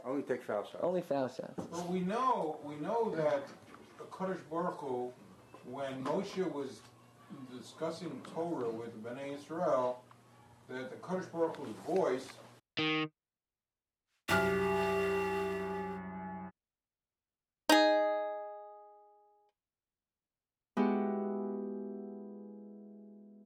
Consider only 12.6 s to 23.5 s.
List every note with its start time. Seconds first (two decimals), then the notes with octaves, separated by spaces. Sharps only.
12.79 D#3
14.29 C2 F#2 G4 F6
17.69 D#4 G#4
20.77 G#3 B3 E4 F#4 G4